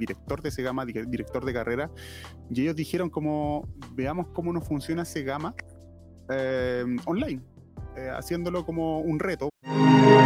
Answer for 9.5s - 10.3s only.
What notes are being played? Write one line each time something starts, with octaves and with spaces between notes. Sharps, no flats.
C3 D#3 G#3 A#5